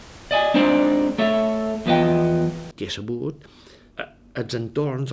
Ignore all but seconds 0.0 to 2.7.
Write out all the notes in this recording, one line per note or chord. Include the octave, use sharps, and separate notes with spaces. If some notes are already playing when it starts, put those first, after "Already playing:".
D5 D#5 G#5
G#3 C4 D4 D#4 C5 D5
A3 A4 C#5 E5
E2 F3 B3 D#5 G5